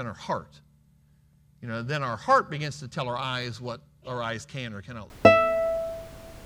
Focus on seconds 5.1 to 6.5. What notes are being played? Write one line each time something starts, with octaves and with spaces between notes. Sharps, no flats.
E5